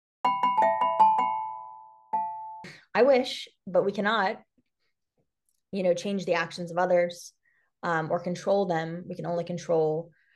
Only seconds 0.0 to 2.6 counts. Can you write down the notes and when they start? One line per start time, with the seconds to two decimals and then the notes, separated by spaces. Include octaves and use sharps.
0.25 G5 B5
0.43 G5 B5
0.58 A5
0.62 E5 G5
0.81 G5 B5
1.00 A5 C6
1.18 G5 B5
2.13 F5 A5